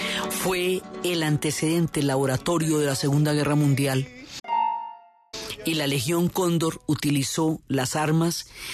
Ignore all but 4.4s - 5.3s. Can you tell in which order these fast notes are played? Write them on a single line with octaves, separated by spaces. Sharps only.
F5 A#5 A5